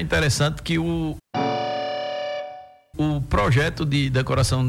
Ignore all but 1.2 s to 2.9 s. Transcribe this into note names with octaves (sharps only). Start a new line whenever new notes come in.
A#2 C#3 A3 C#5 D5 F#5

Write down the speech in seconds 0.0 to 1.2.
interessante que o,